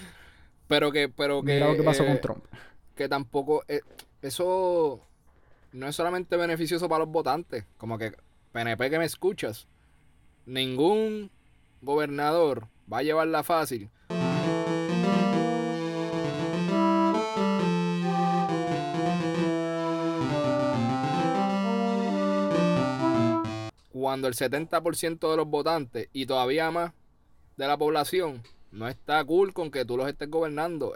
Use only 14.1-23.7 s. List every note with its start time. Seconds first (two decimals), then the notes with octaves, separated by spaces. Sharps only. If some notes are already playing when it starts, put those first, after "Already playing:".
Already playing: F3 A3
14.21 C3
14.32 D3
14.43 E3
14.66 E3
14.89 F3 A#3
15.03 G3
15.12 F3
15.18 G3
15.33 E3
15.78 A3
16.13 E3
16.24 D3
16.34 D3
16.39 E3
16.53 F3
16.68 G3 E4
17.13 A3 A4
17.37 G3
17.59 F3
18.04 G4
18.49 E3 F4
18.67 E3
18.72 D3
18.94 E3
19.06 F3
19.20 E3
19.34 F3
19.39 E3 E4
20.21 C3
20.29 D3 D4
20.43 C3
20.58 C3
20.73 A#2 C4
20.89 C3
21.03 D3
21.14 F3
21.19 E3
21.35 G3
21.49 G3
21.64 A#3
22.08 D4
22.51 E3
22.55 F3
22.76 C3
22.99 C3 E4
23.14 A#2
23.44 A2